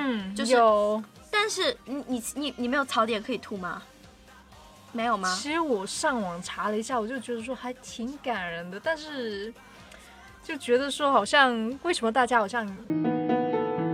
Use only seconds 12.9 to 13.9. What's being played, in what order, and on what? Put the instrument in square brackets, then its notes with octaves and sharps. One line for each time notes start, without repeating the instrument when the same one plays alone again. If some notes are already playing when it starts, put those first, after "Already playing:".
Already playing: [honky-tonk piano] E3 D#4
B3
B3
A4
E3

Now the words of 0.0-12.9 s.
嗯，就是有。但是你你你你没有槽点可以吐吗？没有吗？其实我上网查了一下，我就觉得说还挺感人的，但是就觉得说好像为什么大家好像